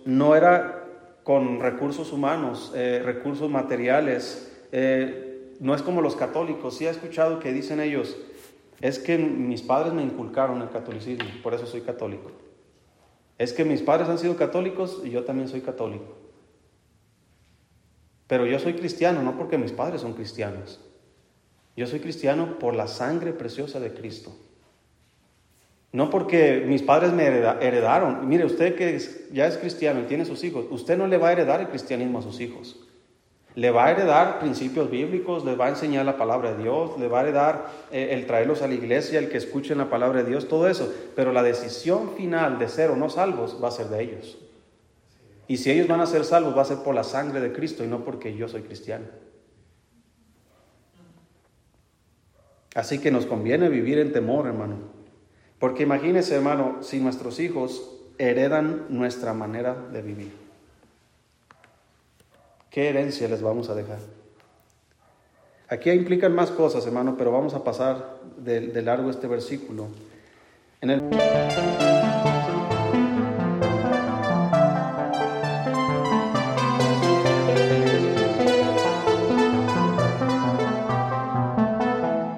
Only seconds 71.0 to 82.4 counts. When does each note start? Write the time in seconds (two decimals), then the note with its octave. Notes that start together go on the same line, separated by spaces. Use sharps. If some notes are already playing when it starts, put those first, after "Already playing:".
Already playing: D3
71.12 A3
71.19 D5
71.34 D3
71.49 F5
71.57 F3
71.80 D3 E5
72.03 A3
72.25 D3 A4
72.48 F3
72.70 A2 A4
72.93 B3
73.16 A2
73.39 F3
73.61 A2 C5
73.84 B3
73.92 D5
74.07 A2
74.22 D5
74.30 F3
74.53 D3 E5
74.75 C4
74.98 D3
75.13 G5
75.20 A3
75.43 D3 A5
75.66 C4
75.74 C6
75.88 D3
76.04 B5
76.12 A3
76.34 C3 D5
76.57 B3 C5
76.80 C3 B4
77.02 F3 C5
77.25 C3 D5
77.48 B3
77.56 G4
77.71 C3
77.86 A4
77.93 F3
78.16 A2 A4
78.39 B3
78.46 B4
78.62 A2
78.77 B4
78.84 F3
79.07 A2 A4
79.30 B3
79.37 A4
79.53 A2
79.68 B4
79.75 F3
79.98 B2 D5
80.21 C4
80.29 B4
80.44 B2
80.59 A4
80.67 A3
80.89 B2 G4
81.11 C4
81.34 B2
81.57 A3
81.80 B3 A4
82.03 E3